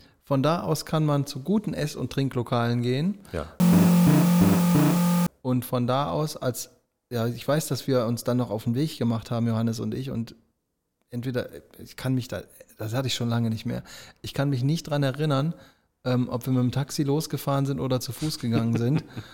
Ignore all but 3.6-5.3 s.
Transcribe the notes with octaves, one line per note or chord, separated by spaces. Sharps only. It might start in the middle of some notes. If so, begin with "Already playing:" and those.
Already playing: F3 A3
G2
D3
G2
D3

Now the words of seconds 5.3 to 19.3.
Und von da aus, als, ja, ich weiß, dass wir uns dann noch auf den Weg gemacht haben, Johannes und ich, und entweder, ich kann mich da, das hatte ich schon lange nicht mehr, ich kann mich nicht dran erinnern, ähm, ob wir mit dem Taxi losgefahren sind oder zu Fuß gegangen sind.